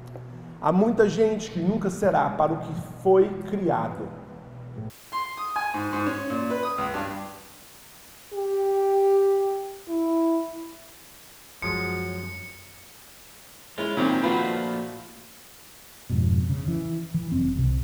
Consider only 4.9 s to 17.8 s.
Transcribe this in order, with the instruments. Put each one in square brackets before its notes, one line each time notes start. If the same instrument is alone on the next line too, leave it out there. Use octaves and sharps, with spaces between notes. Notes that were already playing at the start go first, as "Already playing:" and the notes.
[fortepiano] C6
D#6
G#5
G#2
G#2
C#4
A#2
B4
D#6
C#2
G2
[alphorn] G4
E4
[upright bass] F#2 [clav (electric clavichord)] F3 G#3 [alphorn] F#3 [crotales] C#7
[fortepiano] G#3 [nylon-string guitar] C#4 E4 [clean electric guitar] F4
[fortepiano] A#2 D#3 C4 [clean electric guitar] F#3 C#4 [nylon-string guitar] E4
[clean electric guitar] A#2 F3 A3 [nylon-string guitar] F4 F#4 [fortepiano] B4
[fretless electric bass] F2 G#2 B2
C#3
E3
E3
F1 F#2 C4
C2 C3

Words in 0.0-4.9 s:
Há muita gente que nunca será para o que foi criado.